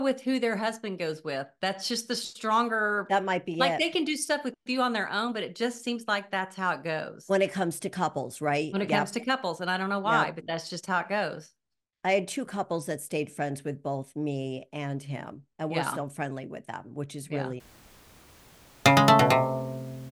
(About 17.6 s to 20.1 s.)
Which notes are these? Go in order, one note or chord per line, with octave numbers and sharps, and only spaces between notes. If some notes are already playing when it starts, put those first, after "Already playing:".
C#3
G#3
A3
B2
C3